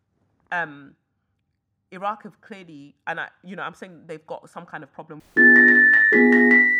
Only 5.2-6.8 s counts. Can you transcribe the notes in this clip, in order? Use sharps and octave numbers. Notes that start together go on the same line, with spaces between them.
B3 D4 F4 G#4 A6
A#6
A#6
A6
A#6
B3 D4 F4 G#4 B6
A#6
B6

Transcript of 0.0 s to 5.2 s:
Um, Iraq have clearly, and I, you know, I'm saying they've got some kind of problem